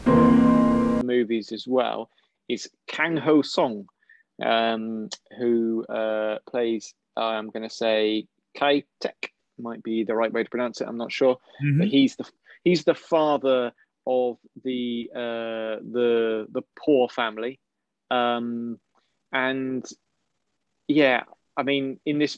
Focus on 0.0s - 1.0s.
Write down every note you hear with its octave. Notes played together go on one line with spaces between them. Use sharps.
F2 C3 E3 A#3 C4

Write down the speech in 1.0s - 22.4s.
movies as well, is Kang Ho Song, um, who uh, plays, I'm going to say, Kai Tek might be the right way to pronounce it. I'm not sure, mm-hmm. but he's the he's the father of the uh, the the poor family, um, and yeah, I mean, in this